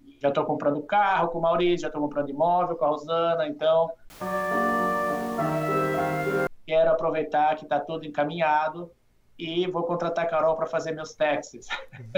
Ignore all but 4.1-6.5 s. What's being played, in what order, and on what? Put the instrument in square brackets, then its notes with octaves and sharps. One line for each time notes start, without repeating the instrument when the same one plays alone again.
[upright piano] F#3 [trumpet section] D5
[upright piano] A#3 D4 F#4
F#3
A#3 D4 F#4
[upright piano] D#3 [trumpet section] E5
[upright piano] G3 C4
[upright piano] D#3 [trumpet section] F5
[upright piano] G3 C4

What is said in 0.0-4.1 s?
Já estou comprando carro com o Maurício, já estou comprando imóvel com a Rosana, então